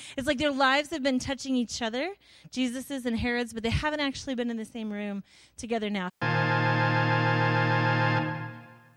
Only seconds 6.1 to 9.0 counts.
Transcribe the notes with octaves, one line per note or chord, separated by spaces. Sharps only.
A#2 D#3 C5 F5 G#5 A5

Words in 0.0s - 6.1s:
It's like their lives have been touching each other, Jesus's and Herod's, but they haven't actually been in the same room together now.